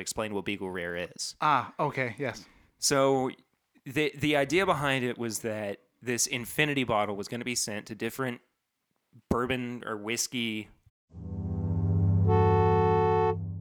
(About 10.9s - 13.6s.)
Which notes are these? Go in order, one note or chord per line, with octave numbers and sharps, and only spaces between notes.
E2 G2
F#4 A4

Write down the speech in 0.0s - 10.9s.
explained what Beagle Rare is. Ah, okay, yes. So the the idea behind it was that this infinity bottle was going to be sent to different bourbon or whiskey